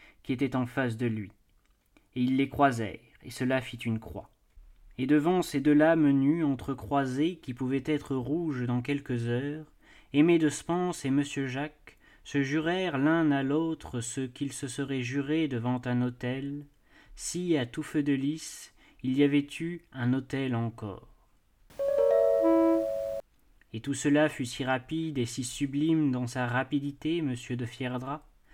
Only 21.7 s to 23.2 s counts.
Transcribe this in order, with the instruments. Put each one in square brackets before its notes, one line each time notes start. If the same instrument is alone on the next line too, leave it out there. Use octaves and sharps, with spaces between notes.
[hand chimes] C#5
D5
A#4 C#5
C#5 E5
[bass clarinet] E4